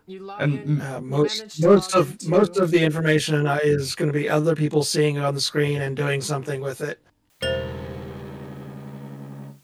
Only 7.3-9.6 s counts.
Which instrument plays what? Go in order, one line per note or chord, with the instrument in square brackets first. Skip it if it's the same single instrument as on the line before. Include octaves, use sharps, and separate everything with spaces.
[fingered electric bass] E1 [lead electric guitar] C#2 G3 [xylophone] A#4 A6 F7 [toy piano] C5 E5